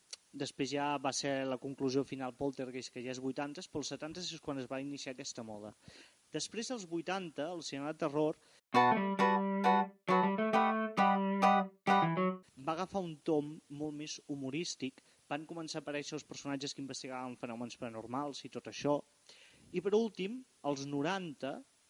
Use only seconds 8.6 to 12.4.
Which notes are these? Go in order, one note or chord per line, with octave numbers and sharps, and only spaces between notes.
B2 F#4 B4 F#5 A5
A3
G3
G3 F#4 B4 F#5 A5
F#4 B4 F#5 A5
F#3 F#4 B4 F#5 A5
G3
A3
A3 G4 D#5 F#5 B5
G3 G4 D#5 F#5 B5
G4 D#5 F#5 B5
G3 G4 D#5 F#5 B5
E3
F#3